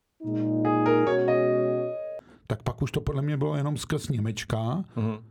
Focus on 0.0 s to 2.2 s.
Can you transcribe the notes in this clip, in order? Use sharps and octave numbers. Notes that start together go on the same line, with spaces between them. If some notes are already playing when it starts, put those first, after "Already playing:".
A#2 G#3 D#4
G#4
A#4
B2 G#3 C#4 F#4 C#5
D#5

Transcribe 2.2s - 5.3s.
tak pak už to podle mě bylo jenom skrz Němečka Mhm.